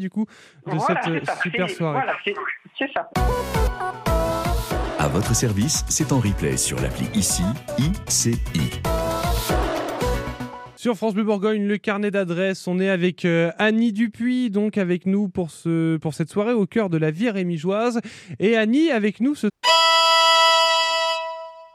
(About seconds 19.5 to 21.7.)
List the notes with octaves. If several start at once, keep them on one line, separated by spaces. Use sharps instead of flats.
E5 B5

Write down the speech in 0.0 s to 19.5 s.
du coup de Voilà, cette super soirée. Voilà, c'est ça. À votre service, c'est en replay sur l'appli ICI, ICI. Sur France Bleu Bourgogne, le carnet d'adresses, on est avec euh, Annie Dupuis, donc avec nous pour, ce, pour cette soirée au cœur de la vie rémigeoise. Et Annie, avec nous ce